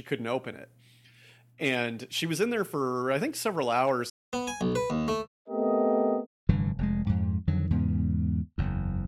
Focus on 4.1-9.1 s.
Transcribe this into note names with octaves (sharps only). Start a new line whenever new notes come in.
B3
G#5
B1
B4
D#2
A3
A3 B3 C4 G4 A#4 D#5
F1 G2 D3 E3
F1 A2 G#3
F2 G#2
F2 D3 D#3 F#3
E2 G#2 C#3 B3
F#1 E2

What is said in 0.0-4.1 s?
couldn't open it and she was in there for i think several hours